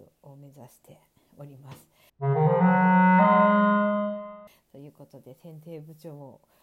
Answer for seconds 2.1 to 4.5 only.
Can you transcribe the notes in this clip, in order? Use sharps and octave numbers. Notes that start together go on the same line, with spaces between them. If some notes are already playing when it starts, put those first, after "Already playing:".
C#3
D#3
F3
F#3
G#3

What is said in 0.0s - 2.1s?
を目指しております。